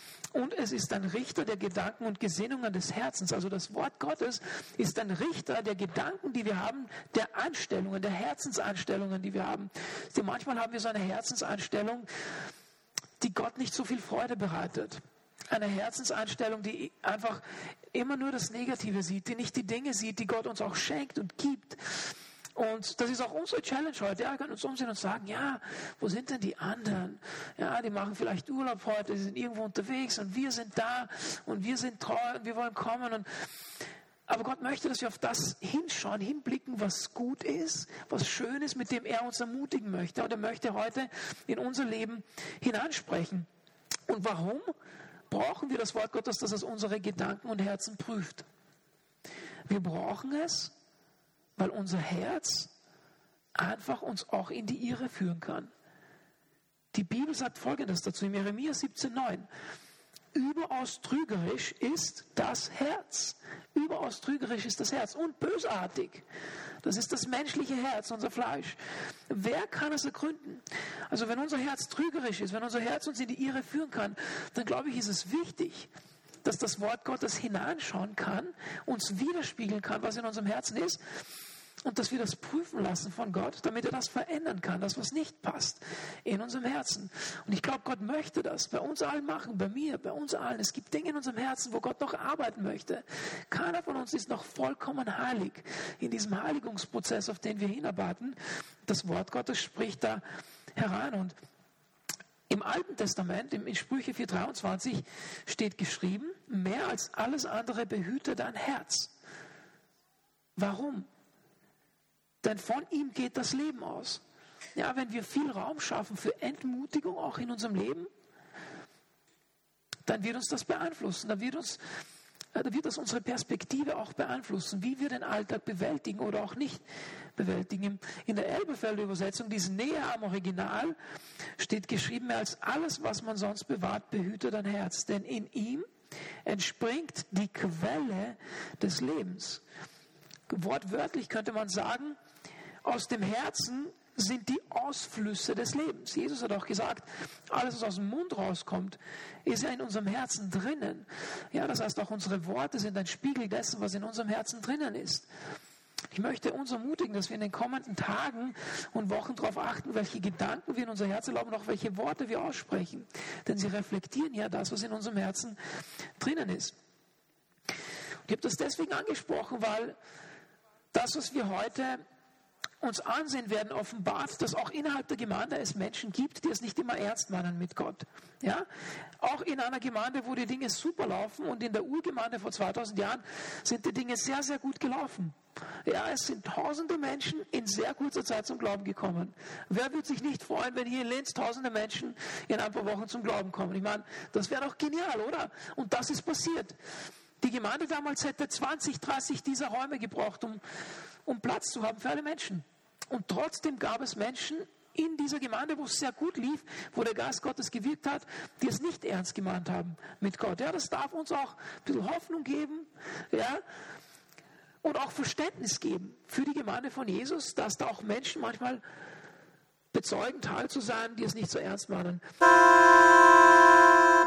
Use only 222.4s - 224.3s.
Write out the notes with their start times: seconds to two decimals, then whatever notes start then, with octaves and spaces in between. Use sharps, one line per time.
222.41 E4 F4 C5